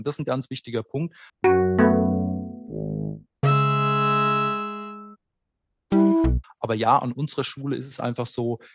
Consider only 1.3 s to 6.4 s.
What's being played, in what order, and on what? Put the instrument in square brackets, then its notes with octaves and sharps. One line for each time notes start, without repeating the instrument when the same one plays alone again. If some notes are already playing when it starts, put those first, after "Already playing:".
[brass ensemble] F#2 [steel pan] F#4
[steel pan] A3 B3
[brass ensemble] G#1
[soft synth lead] C#3 [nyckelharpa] G#3 E5
[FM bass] G3 [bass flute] E4
[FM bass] B1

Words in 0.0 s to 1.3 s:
Und das ist ein ganz wichtiger Punkt.